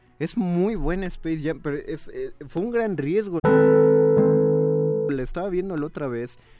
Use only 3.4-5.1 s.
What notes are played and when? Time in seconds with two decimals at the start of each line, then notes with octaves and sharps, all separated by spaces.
3.44 D#3 G#3 C4 A4 B4
4.17 D#3 G#3 C4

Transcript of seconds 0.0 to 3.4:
es muy buena Space Jam, pero es, eh, fue un gran riesgo.